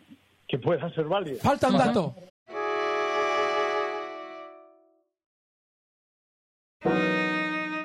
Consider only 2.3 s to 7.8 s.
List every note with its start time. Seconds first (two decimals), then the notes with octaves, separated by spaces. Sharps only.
2.52 E4 F#4 G#4 D5
6.85 E3 F#3 D#4 A#4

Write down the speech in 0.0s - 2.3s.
que pueda ser válida. Falta un dato.